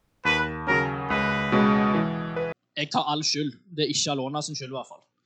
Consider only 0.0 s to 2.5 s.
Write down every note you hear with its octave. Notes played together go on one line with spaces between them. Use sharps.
D#2 B4
C#3 F#3 C#4 A#4
C#2 B4
B2 G#3 C#4
E3
B4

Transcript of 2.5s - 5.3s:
Jeg tar all skyld. Det er ikke Alona sin skyld, i hvert fall.